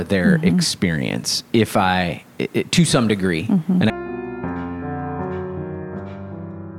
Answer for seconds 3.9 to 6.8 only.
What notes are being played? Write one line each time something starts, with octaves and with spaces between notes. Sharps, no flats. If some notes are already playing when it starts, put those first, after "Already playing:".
Already playing: C2 F4
B2
F2
D3
F#2
D#3
G2
E3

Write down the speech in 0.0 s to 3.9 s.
their experience, if I, i i- to some degree. And